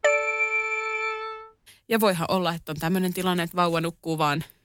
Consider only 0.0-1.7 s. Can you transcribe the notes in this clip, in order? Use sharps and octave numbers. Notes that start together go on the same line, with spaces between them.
A4 D5 D7